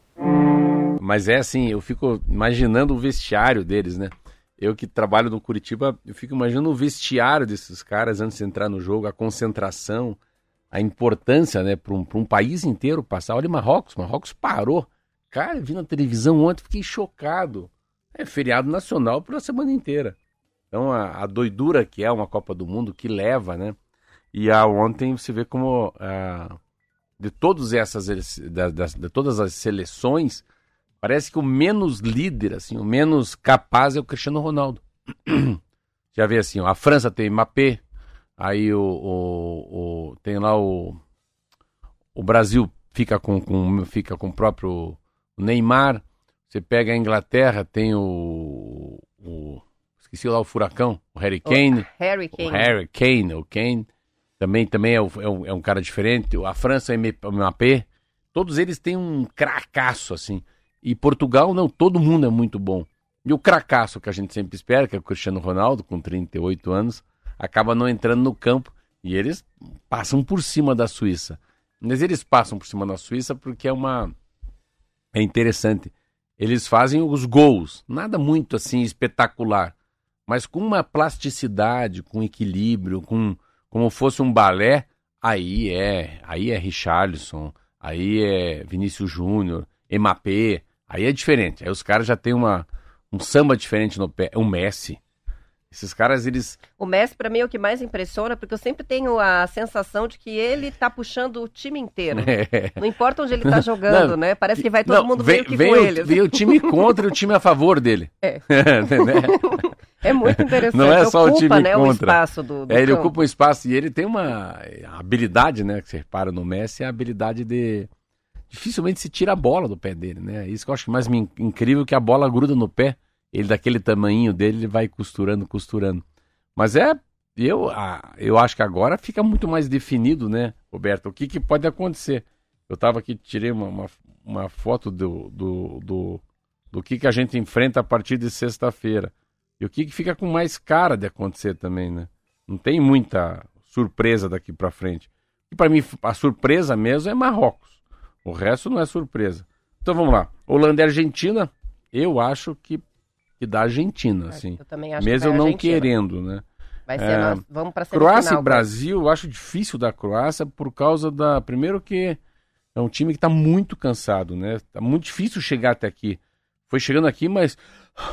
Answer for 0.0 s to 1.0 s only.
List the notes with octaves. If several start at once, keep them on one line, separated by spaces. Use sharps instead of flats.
D3 F3